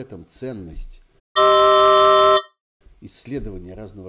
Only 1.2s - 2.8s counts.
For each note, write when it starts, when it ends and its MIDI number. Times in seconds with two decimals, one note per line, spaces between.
1.36 2.36 67
1.36 2.36 75
1.36 2.36 84
1.36 2.36 86
1.36 2.36 88